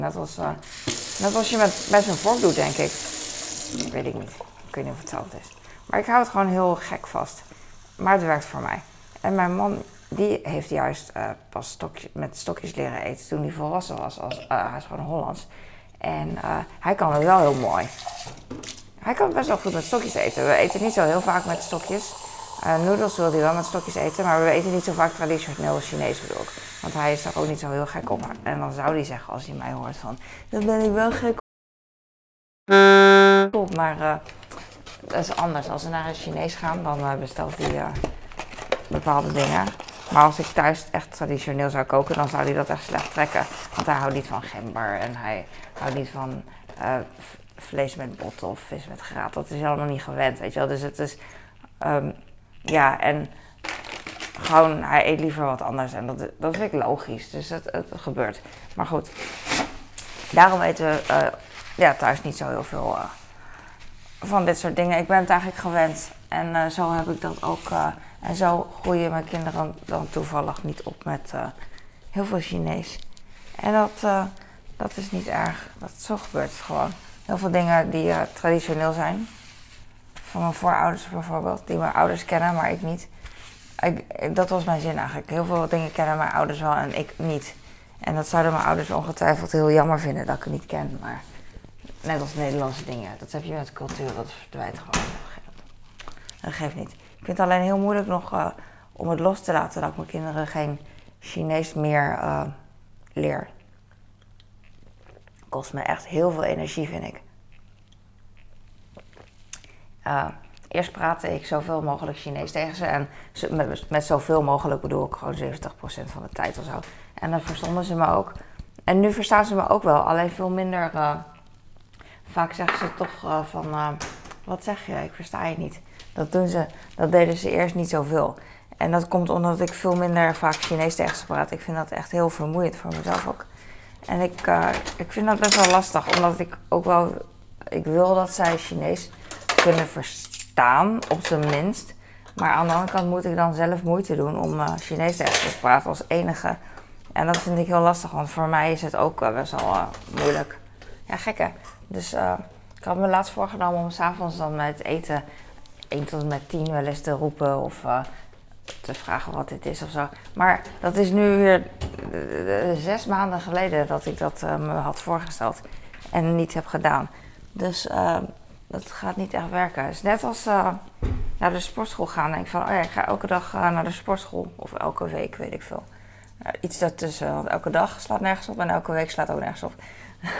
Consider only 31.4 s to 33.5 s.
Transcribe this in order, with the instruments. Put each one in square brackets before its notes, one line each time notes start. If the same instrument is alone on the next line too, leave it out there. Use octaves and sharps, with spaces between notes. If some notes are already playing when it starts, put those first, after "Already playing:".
[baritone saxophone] G3